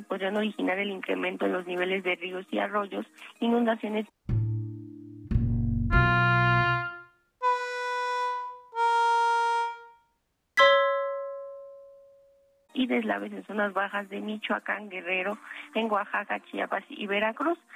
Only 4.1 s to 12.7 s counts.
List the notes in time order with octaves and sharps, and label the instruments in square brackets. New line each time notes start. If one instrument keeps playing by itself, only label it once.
[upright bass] A2 D4
F#1 A#2
[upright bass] B1 B2 [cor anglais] F4
[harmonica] B4
A#4
[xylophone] C#5 C6 E6 G#6 B6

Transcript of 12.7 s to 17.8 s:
y deslaves en zonas bajas de Michoacán, Guerrero, en Oaxaca, Chiapas y Veracruz.